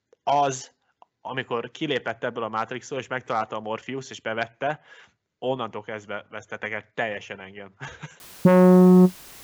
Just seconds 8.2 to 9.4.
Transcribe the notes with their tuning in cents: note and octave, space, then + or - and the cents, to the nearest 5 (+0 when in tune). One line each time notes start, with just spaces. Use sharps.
F#3 -25